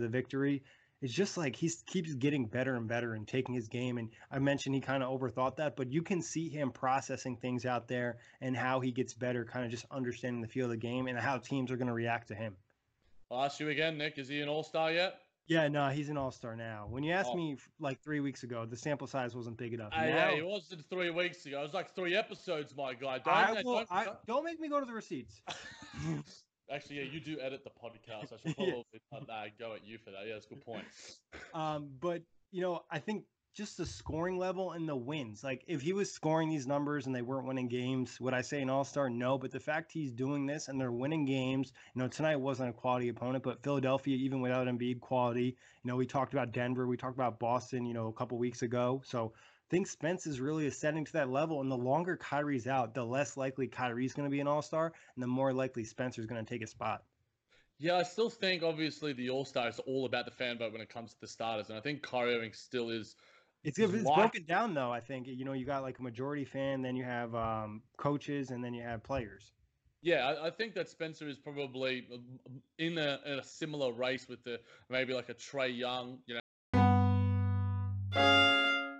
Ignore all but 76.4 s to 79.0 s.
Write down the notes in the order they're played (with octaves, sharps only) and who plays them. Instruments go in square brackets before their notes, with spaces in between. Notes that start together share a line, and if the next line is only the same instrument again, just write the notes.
[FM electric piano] G2 [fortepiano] B3 F#5
[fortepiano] C#4 G#4 [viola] F5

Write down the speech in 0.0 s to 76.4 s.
a victory it's just like he keeps getting better and better and taking his game. And I mentioned he kind of overthought that, but you can see him processing things out there and how he gets better, kind of just understanding the feel of the game and how teams are going to react to him. I'll ask you again, Nick. Is he an all star yet? Yeah, no, he's an all star now. When you asked oh. me like three weeks ago, the sample size wasn't big enough. Now, yeah, it wasn't three weeks ago. It was like three episodes, my guy. Don't, I will, don't, I, don't make me go to the receipts. Actually, yeah, you do edit the podcast. I should probably yeah. go at you for that. Yeah, that's a good point. Um, but you know, I think just the scoring level and the wins. Like if he was scoring these numbers and they weren't winning games, would I say an all-star? No, but the fact he's doing this and they're winning games, you know, tonight wasn't a quality opponent, but Philadelphia, even without Embiid, quality. You know, we talked about Denver, we talked about Boston, you know, a couple weeks ago. So think Spence is really ascending to that level. And the longer Kyrie's out, the less likely Kyrie's going to be an all star, and the more likely Spencer's going to take a spot. Yeah, I still think obviously the All Star is all about the fan vote when it comes to the starters, and I think Kyrie Irving still is. It's, it's broken down though. I think you know you got like a majority fan, then you have um, coaches, and then you have players. Yeah, I, I, think that Spencer is probably in a, in a, similar race with the maybe like a Trae Young, you know,